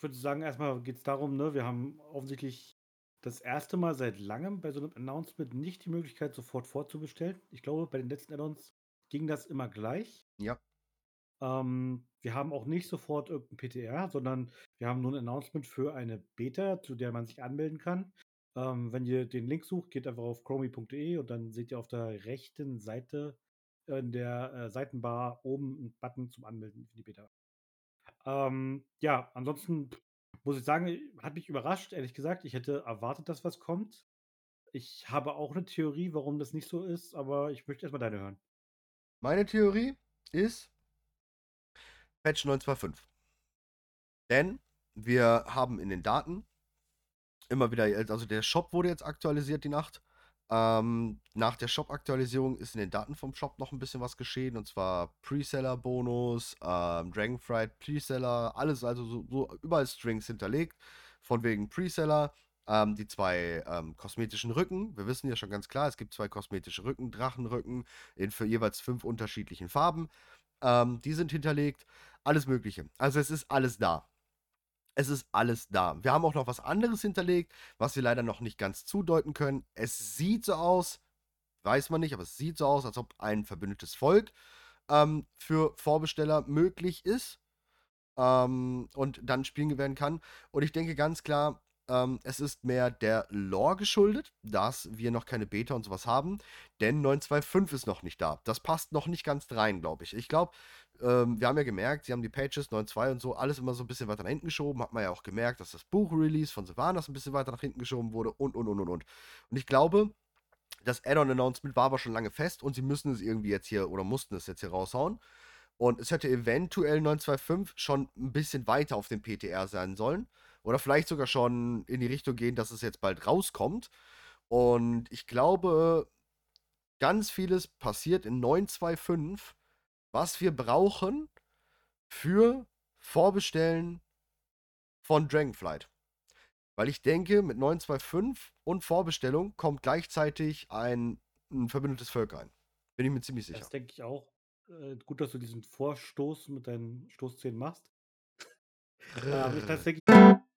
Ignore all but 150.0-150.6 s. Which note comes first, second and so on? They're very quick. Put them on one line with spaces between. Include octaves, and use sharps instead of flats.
A3 B3 G3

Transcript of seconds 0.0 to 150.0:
würde sagen, erstmal geht es darum, ne, wir haben offensichtlich das erste Mal seit langem bei so einem Announcement nicht die Möglichkeit, sofort vorzubestellen. Ich glaube, bei den letzten Add-ons ging das immer gleich. Ja. Ähm, wir haben auch nicht sofort irgendein PTR, sondern wir haben nur ein Announcement für eine Beta, zu der man sich anmelden kann. Ähm, wenn ihr den Link sucht, geht einfach auf chromie.de und dann seht ihr auf der rechten Seite in der äh, Seitenbar oben einen Button zum Anmelden für die Beta. Ähm, ja, ansonsten muss ich sagen, hat mich überrascht, ehrlich gesagt. Ich hätte erwartet, dass was kommt. Ich habe auch eine Theorie, warum das nicht so ist, aber ich möchte erstmal deine hören. Meine Theorie ist Patch 925. Denn wir haben in den Daten immer wieder, also der Shop wurde jetzt aktualisiert die Nacht. Ähm, nach der Shop-Aktualisierung ist in den Daten vom Shop noch ein bisschen was geschehen, und zwar Preseller-Bonus, ähm, Dragonfright Preseller, alles, also so, so überall Strings hinterlegt, von wegen Preseller. Ähm, die zwei ähm, kosmetischen Rücken, wir wissen ja schon ganz klar, es gibt zwei kosmetische Rücken, Drachenrücken in für jeweils fünf unterschiedlichen Farben. Ähm, die sind hinterlegt, alles Mögliche. Also es ist alles da. Es ist alles da. Wir haben auch noch was anderes hinterlegt, was wir leider noch nicht ganz zudeuten können. Es sieht so aus, weiß man nicht, aber es sieht so aus, als ob ein verbündetes Volk ähm, für Vorbesteller möglich ist ähm, und dann spielen werden kann. Und ich denke ganz klar, ähm, es ist mehr der Lore geschuldet, dass wir noch keine Beta und sowas haben, denn 925 ist noch nicht da. Das passt noch nicht ganz rein, glaube ich. Ich glaube, ähm, wir haben ja gemerkt, sie haben die Pages 9.2 und so alles immer so ein bisschen weiter nach hinten geschoben. Hat man ja auch gemerkt, dass das Buch-Release von Sylvanas ein bisschen weiter nach hinten geschoben wurde und, und, und, und, und. Und ich glaube, das Add-on-Announcement war aber schon lange fest und sie müssen es irgendwie jetzt hier oder mussten es jetzt hier raushauen. Und es hätte eventuell 925 schon ein bisschen weiter auf dem PTR sein sollen. Oder vielleicht sogar schon in die Richtung gehen, dass es jetzt bald rauskommt. Und ich glaube, ganz vieles passiert in 925, was wir brauchen für Vorbestellen von Dragonflight. Weil ich denke, mit 925 und Vorbestellung kommt gleichzeitig ein, ein verbündetes Volk ein. Bin ich mir ziemlich sicher. Das denke ich auch. Äh, gut, dass du diesen Vorstoß mit deinen Stoßzähnen machst. ähm, das denke